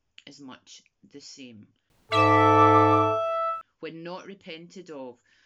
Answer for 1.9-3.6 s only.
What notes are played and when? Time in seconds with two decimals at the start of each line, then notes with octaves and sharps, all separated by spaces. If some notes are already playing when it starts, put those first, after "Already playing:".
2.12 G#2 A4 E5 D6